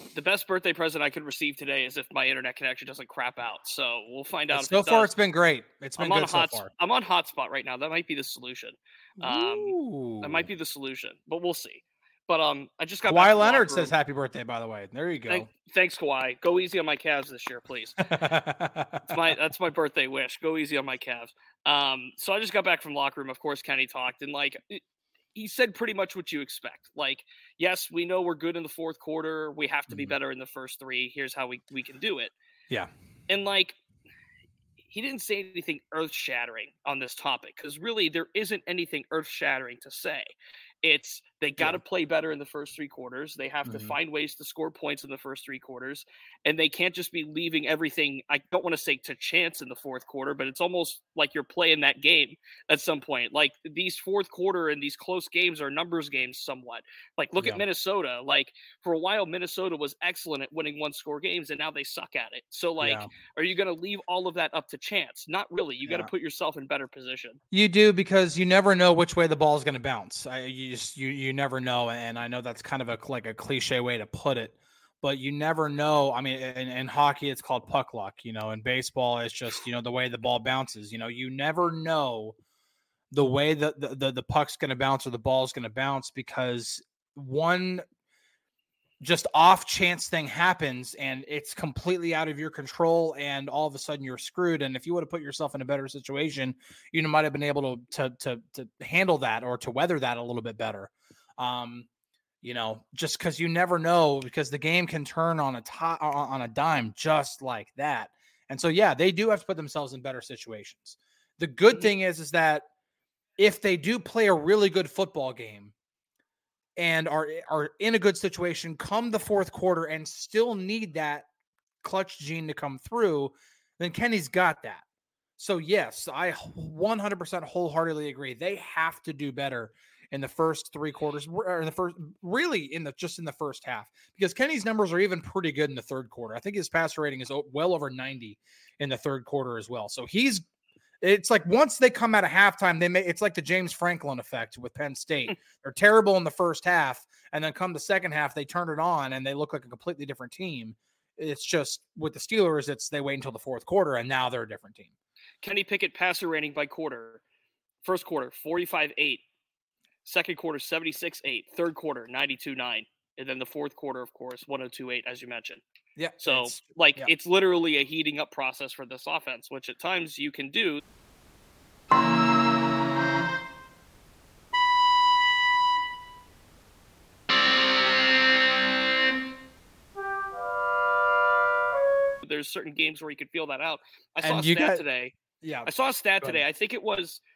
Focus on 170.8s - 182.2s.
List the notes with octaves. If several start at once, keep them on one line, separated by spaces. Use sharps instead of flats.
C#3 E3 A#3 A#5 C6 E6
C5
B5
C4 D5
G4
B4 D5 F5
C#5